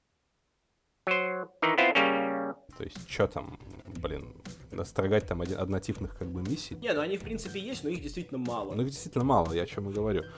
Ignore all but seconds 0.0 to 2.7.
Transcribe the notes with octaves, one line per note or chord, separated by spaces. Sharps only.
F#3 C5
D#3 E3 D#4
B3 C4 E4 F4 C5
C#3 G3 A#3 C#4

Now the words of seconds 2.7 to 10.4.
То есть, что там, блин, настрогать там один, однотипных, как бы, миссий. Не, ну они, в принципе, есть, но их действительно мало. Ну, их действительно мало, я о чем и говорю.